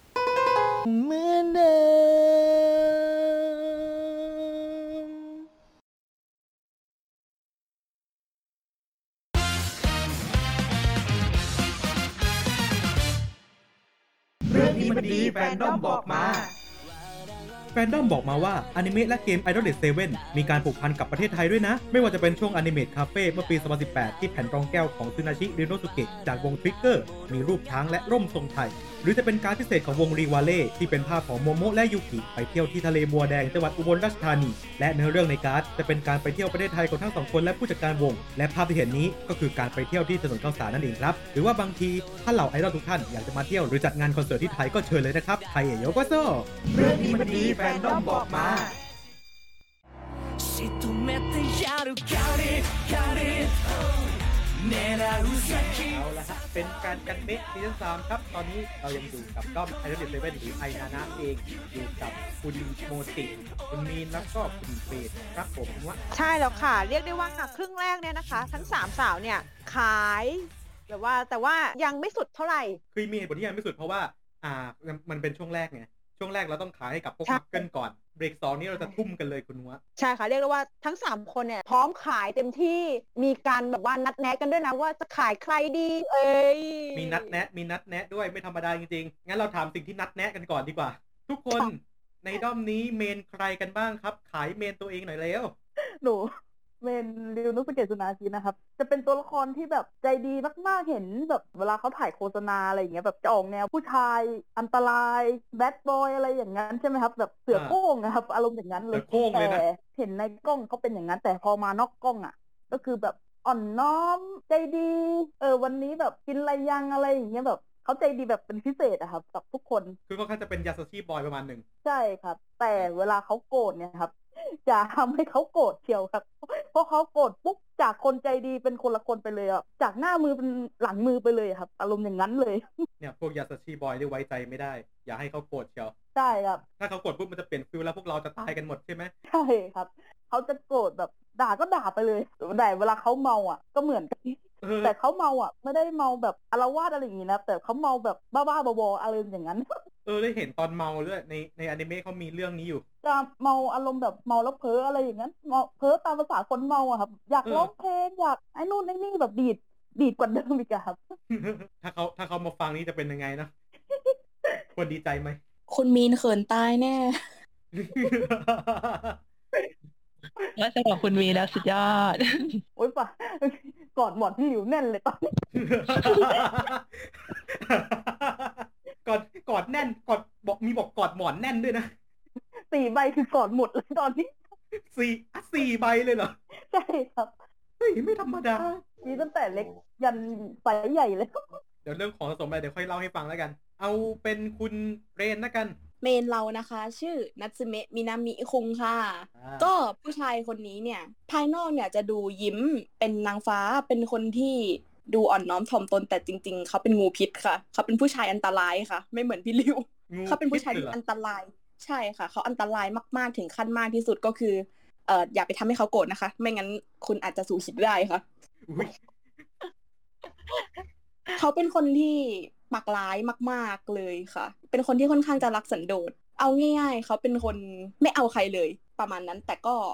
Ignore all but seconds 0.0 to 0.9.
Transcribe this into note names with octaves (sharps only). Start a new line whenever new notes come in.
B4
B4
C5
B4
G#4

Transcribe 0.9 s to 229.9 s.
เหมือนเดิมเรื่องนี้มันดีแฟนดอมบอกมา แฟนด้อมบอกมาว่าอนิเมะและเกม Idol Age 7มีการผูกพันกับประเทศไทยด้วยนะ ไม่ว่าจะเป็นช่วงอนิเมะคาเฟ่เมื่อปี 2018 ที่แผ่นรองแก้วของสึนาชิริวโนสุเกะจากวง TRIGGER มีรูปช้างและร่มทรงไทย หรือจะเป็นการดพิเศษของวงรีวาเล่ที่เป็นภาพของโมโมะและยูกิไปเที่ยวที่ทะเลบัวแดงจังหวัดอุบลราชธานี และเนื้อเรื่องในการ์ดจะเป็นการไปเที่ยวประเทศไทยของทั้งสองคนและผู้จัดการวง และภาพที่เห็นนี้ก็คือการไปเที่ยวที่ถนนข้าวสารนั่นเองครับ หรือว่าบางทีถ้าเหล่าไอดอลทุกท่านอยากจะมาเที่ยวหรือจัดงานคอนเสิร์ตที่ไทยก็เชิญเลยนะครับไทยเอโยโกโซเรื่องนี้มันดีแฟนดอมบอกมา仕留めてやるカリカリ狙う先เอาละฮะเป็นการกันเมะซีซั่นสามครับ ตอนนี้เรายังอยู่กับด้อมไอรอนเดเซเว่นหรือไอนานะเองอยู่กับคุณโมติคุณมีน แล้วก็คุณเฟรดครับผมว่าใช่แล้วค่ะ เรียกได้ว่าครึ่งแรกเนี่ยนะคะ ทั้งสามสาวเนี่ยขายแบบว่าแต่ว่ายังไม่สุดเท่าไหร่คือมีเหตุผลที่ยังไม่สุดเพราะว่าอ่ามันเป็นช่วงแรกไงช่วงแรกเราต้องขายให้กับพวกใช่มักเกิลก่อนเบรกสองนี้เราจะทุ่มกันเลยคุณวะใช่ค่ะ เรียกได้ว่าทั้งสามคนเนี่ย พร้อมขายเต็มที่มีการแบบว่านัดแนะกันด้วยนะว่าจะขายใครดีเอ้ยมีนัดแนะมีนัดแนะด้วยไม่ธรรมดาจริงๆ งั้นเราถามสิ่งที่นัดแนะกันก่อนดีกว่าทุกคนในด้อมนี้เมนใครกันบ้างครับ ขายเมนตัวเองหน่อยเร็วหนูเมนริวนุสเกตสุนาชินะครับ จะเป็นตัวละครที่แบบใจดีมากๆ เห็นแบบเวลาเขาถ่ายโฆษณาอะไรอย่างเงี้ยแบบจะออกแนวผู้ชายอันตรายแบดบอยอะไรอย่างนั้นใช่ไหมครับ แบบเสือโคร่งนะครับ อารมณ์อย่างนั้นเลยเสือโคร่งเลยนะแต่เห็นในกล้องเขาเป็นอย่างนั้น แต่พอมานอกกล้องอะก็คือแบบอ่อนน้อมใจดีเออวันนี้แบบกินอะไรยังอะไรอย่างเงี้ยแบบเขาใจดีแบบเป็นพิเศษอะครับกับทุกคน คือก็ค่อนข้างจะเป็นยาสชีบอยประมาณหนึ่งใช่ครับ แต่เวลาเขาโกรธเนี่ยครับจะทำให้เขาโกรธเชียวครับเพราะเขาโกรธปุ๊บจากคนใจดีเป็นคนละคนไปเลยอะจากหน้ามือเป็นหลังมือไปเลยครับ อารมณ์อย่างนั้นเลยเนี่ยพวกยาสชีบอยได้ไว้ใจไม่ได้อย่าให้เขาโกรธเชียวใช่ครับ ถ้าเขาโกรธปุ๊บมันจะเปลี่ยนฟิลแล้วพวกเราจะตายกันหมดใช่ไหมใช่ครับเขาจะโกรธแบบด่าก็ด่าไปเลยแต่เวลาเขาเมาอะ ก็เหมือนกันเออแต่เขาเมาอะ ไม่ได้เมาแบบอารวาสอะไรอย่างงี้นะแต่เขาเมาแบบบ้าๆบอๆอะไรอย่างนั้นเออได้เห็นตอนเมาด้วยในในอนิเมะเขามีเรื่องนี้อยู่จะเมาอารมณ์แบบเมาแล้วเพ้ออะไรอย่างนั้นเมาเพ้อตามภาษาคนเมาอะครับ อยากเออร้องเพลงอยากไอ้นู่นไอ้นี่แบบดีดดีดกว่าเดิมอีกอะครับถ้าเขาถ้าเขามาฟังนี้จะเป็นยังไงนะควรดีใจไหมคุณมีนเขินตายแน่แล้วสำหรับคุณมีแล้วสุดยอดโอ๊ยป่ะกอดหมอนพี่หลิวแน่นเลยตอนนี้กอดกอดแน่นกอดบอกมีบอกกอดหมอนแน่นด้วยนะสี่ใบคือกอดหมดเลยตอนนี้สี่อะสี่ใบเลยเหรอใช่ครับเฮ้ยไม่ธรรมดามีตั้งแต่เล็กยันไซส์ใหญ่เลยเดี๋ยวเรื่องของสะสมอะไรเดี๋ยวค่อยเล่าให้ฟังแล้วกัน เอาเป็นคุณเรนแล้วกันเมนเรานะคะ ชื่อนัตสึเมะมินามิคุงค่ะอ่าก็ผู้ชายคนนี้เนี่ย ภายนอกเนี่ยจะดูยิ้มเป็นนางฟ้าเป็นคนที่ดูอ่อนน้อมถ่อมตนแต่จริง ๆ เขาเป็นงูพิษค่ะ เขาเป็นผู้ชายอันตรายค่ะ ไม่เหมือนพี่ลิวงูเขาเป็นผู้ชายพิษที่ลยหรอันตรายใช่ค่ะ เขาอันตรายมากๆถึงขั้นมากที่สุดก็คือเอ่ออย่าไปทำให้เขาโกรธนะคะ ไม่งั้นคุณอาจจะสู่ขิดได้ค่ะอุ๊ยเขาเป็นคนที่ปากร้ายมาก ๆเลยค่ะ เป็นคนที่ค่อนข้างจะรักสันโดษเอาง่าย ๆ เขาเป็นคนไม่เอาใครเลยประมาณนั้น แต่ก็